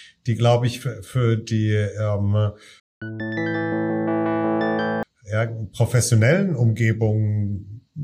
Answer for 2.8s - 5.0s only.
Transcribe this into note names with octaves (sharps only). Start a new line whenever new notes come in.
A2 F#6
A2 A6
A6
E3 B6
G6
E3 A6
A2
A2
E3
E3
A2
A2 A6
E3 G6